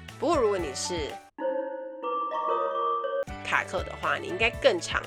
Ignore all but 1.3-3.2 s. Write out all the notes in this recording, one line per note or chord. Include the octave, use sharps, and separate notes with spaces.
D#4 E4 C5 C#5
E4 B4 D6
D#5 F5 A#5 C#6 D6
F4 A#4 C#5 D#6
C#6 D6
C#5